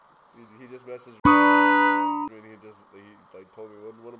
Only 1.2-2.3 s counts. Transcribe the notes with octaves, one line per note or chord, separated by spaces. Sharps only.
D4 B4 A#5 B5 C#6 D#6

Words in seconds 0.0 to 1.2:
He, he just messaged